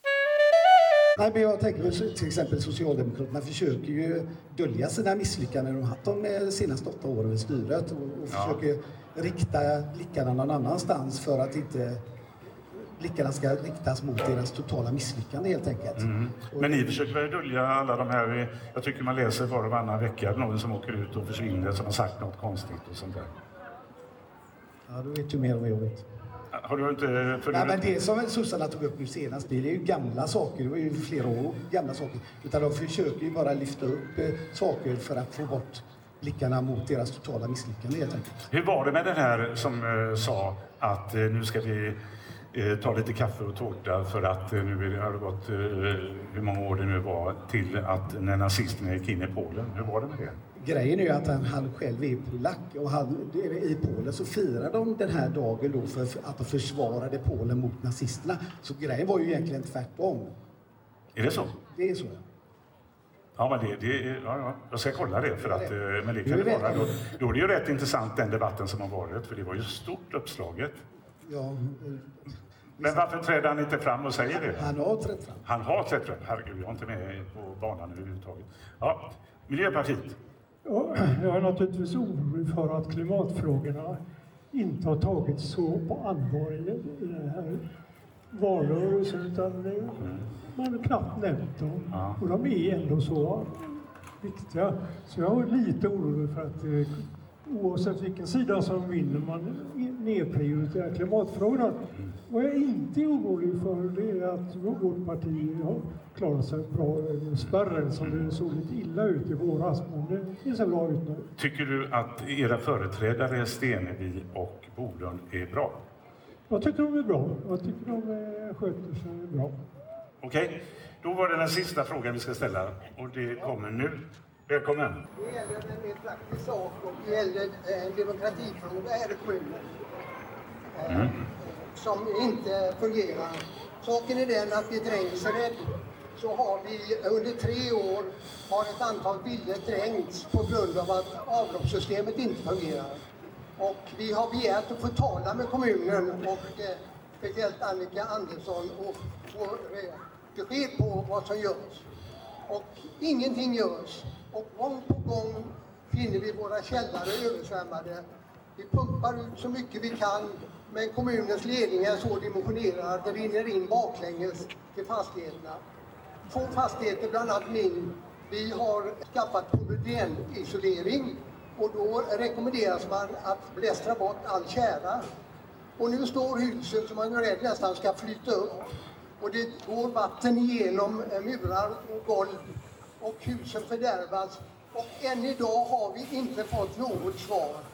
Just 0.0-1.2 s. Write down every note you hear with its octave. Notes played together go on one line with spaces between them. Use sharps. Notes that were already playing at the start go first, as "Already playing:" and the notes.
C#5
D5
D5
E5
F#5
E5
D5